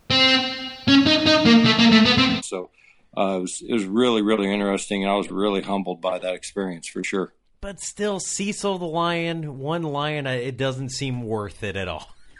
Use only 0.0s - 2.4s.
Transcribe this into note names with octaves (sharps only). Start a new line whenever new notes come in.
C4
C#4
D#4
D#4
A#3
A3
A#3
A3
B3
C4